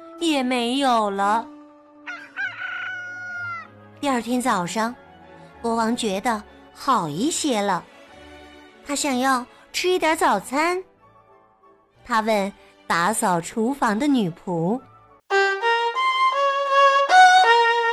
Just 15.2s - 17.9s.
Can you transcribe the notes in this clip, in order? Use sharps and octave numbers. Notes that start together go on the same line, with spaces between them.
G4
A#4
C6
C#5
C#5
F#5
A#4